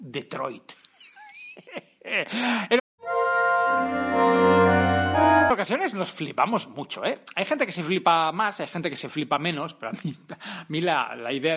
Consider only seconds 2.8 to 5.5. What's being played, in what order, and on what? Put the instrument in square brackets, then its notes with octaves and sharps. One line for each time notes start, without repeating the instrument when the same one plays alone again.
[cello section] A#4 [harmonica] C5 F5
[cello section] F#2 C4 D4
[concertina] A#3 [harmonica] A#4 C5
[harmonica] F#5
[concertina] D#4 G#5 [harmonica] E4 F5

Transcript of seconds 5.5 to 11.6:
ocasiones nos flipamos mucho, ¿eh? Hay gente que se flipa más, hay gente que se flipa menos, pero a mí, a mí la, la idea